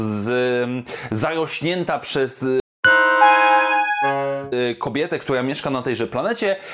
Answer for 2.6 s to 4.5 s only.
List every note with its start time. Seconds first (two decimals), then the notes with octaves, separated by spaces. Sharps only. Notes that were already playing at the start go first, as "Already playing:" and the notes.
2.85 D#4 E4 C5 F#6
3.21 G#5
4.03 C#3